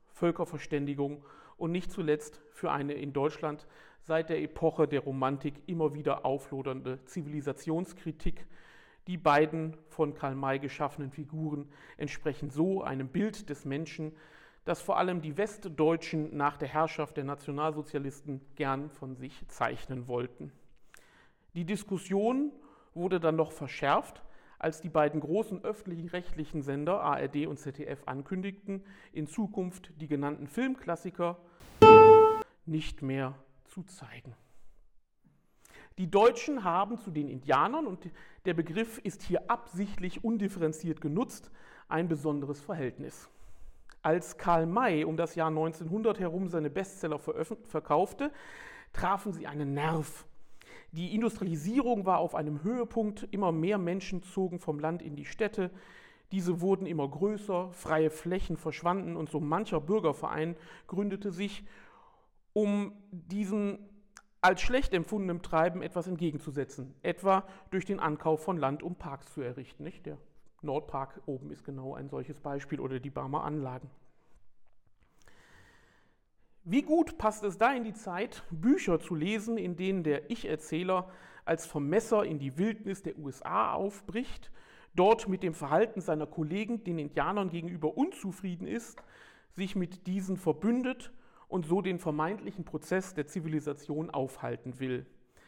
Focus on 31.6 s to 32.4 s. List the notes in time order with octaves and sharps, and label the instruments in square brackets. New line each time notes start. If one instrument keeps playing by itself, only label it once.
[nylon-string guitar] A4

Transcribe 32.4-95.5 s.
nicht mehr zu zeigen. Die Deutschen haben zu den Indianern, und der Begriff ist hier absichtlich undifferenziert genutzt, ein besonderes Verhältnis. Als Karl May um das Jahr 1900 herum seine Bestseller verkaufte, trafen sie einen Nerv die Industrialisierung war auf einem Höhepunkt, immer mehr Menschen zogen vom Land in die Städte, diese wurden immer größer, freie Flächen verschwanden und so mancher Bürgerverein gründete sich, um diesem als schlecht empfundenem Treiben etwas entgegenzusetzen, etwa durch den Ankauf von Land, um Parks zu errichten. Nicht? Der Nordpark oben ist genau ein solches Beispiel oder die Barmer Anlagen. Wie gut passt es da in die Zeit, Bücher zu lesen, in denen der Ich-Erzähler als Vermesser in die Wildnis der USA aufbricht, dort mit dem Verhalten seiner Kollegen, den Indianern gegenüber unzufrieden ist, sich mit diesen verbündet und so den vermeintlichen Prozess der Zivilisation aufhalten will.